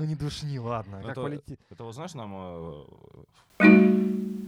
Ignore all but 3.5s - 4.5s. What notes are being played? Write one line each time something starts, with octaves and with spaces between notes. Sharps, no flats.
G3 A3 D#4 F#4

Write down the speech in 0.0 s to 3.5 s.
Ну не душни, ладно, как Это- полети. Это вот знаешь, нам э,